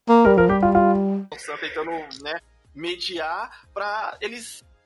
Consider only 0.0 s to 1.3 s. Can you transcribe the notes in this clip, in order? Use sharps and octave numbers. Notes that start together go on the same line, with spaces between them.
A#3
G3 A#4
F3 A#4
G3 G4
F4
F4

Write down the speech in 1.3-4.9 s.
o Sam tentando, né, mediar para eles